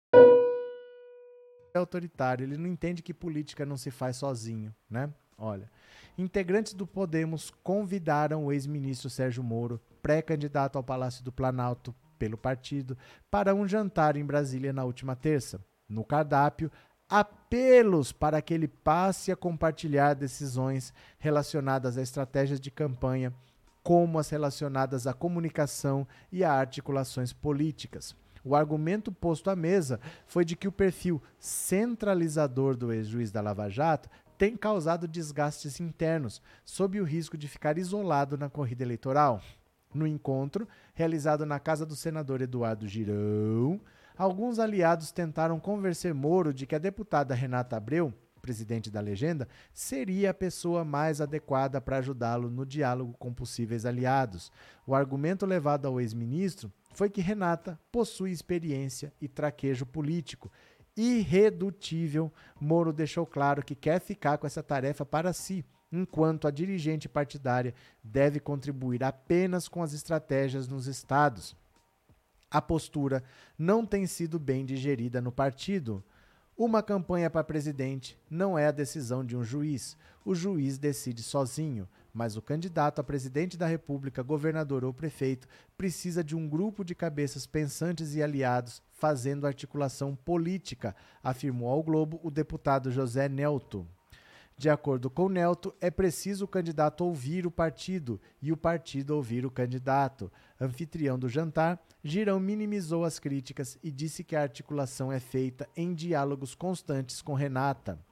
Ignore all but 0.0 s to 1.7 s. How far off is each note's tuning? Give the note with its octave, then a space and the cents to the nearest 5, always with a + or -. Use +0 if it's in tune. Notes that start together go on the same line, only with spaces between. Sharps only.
B4 -20